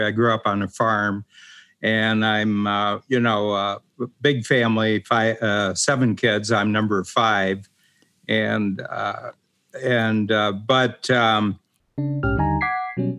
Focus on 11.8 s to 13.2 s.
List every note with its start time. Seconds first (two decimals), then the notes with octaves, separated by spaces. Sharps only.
11.98 C#3 D4
12.23 A#1 G#2 C#4 G4 F6
12.36 D#2 D3 G3 D#4 G#5 A#5
12.61 F#5 D6 G#6 B6 C7
12.97 B2 F#3 G3 C#4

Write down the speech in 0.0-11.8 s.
I grew up on a farm, and I'm, uh, you know, a big family, five, uh, seven kids. I'm number five, and uh, and but. Um,